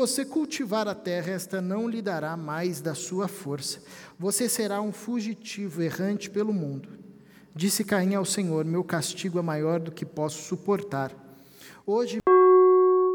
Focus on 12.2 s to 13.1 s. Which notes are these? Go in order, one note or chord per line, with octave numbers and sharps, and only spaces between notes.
F#4